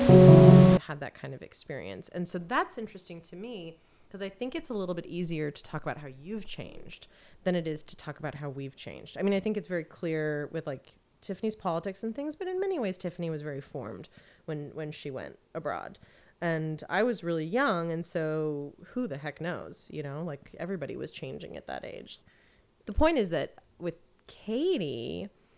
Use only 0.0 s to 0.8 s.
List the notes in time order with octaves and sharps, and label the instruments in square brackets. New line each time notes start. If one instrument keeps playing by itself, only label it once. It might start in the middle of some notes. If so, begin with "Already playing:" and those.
Already playing: [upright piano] B3 C#4
[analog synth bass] C#3 [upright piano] F#3
[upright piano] E3
F#3